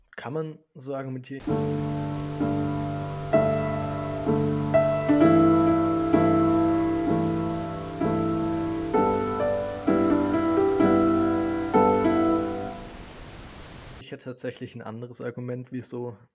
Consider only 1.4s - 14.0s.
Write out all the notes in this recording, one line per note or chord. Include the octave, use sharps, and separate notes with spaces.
G2 D3 A3
G2 D3 A3
G2 D3 A3 E5
G2 D3 A3
E5
D4
G2 E3 A3 E4
E4
G2 E3 A3 E4
G2 E3 A3
G2 E3 A3 E4
G2 G3 B3 A4
D5
G2 G3 B3 E4
D4
E4
G4
G2 G3 B3 E4
G2 G3 B3 A4
E4